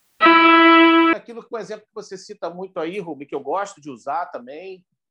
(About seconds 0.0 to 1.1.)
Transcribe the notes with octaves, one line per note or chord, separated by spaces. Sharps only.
E4